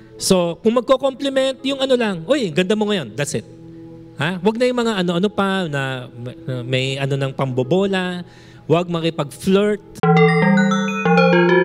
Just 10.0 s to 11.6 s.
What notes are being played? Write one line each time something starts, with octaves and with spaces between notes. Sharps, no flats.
E3
A4
A#6
G3
F#6
E6
D#7
F3
C5
F4
F#4